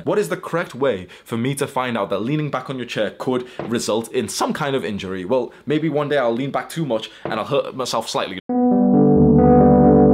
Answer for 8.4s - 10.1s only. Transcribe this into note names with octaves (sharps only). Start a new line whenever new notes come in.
B3
G3
D3
D#2
B3
G3
D3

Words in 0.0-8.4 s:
What is the correct way for me to find out that leaning back on your chair could result in some kind of injury? Well, maybe one day I'll lean back too much and I'll hurt myself slightly, you